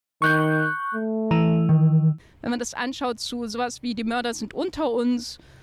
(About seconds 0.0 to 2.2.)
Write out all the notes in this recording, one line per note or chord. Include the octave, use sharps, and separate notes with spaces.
D#3 C#6 F#6 G6
A3
E3 A#5
D#3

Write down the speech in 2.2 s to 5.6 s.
wenn man das anschaut zu sowas wie Die Mörder sind unter uns